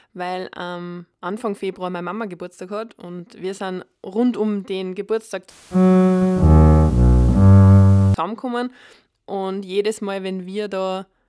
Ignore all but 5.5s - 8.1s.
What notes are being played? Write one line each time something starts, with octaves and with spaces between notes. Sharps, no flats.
F#3
D#2
B1
G2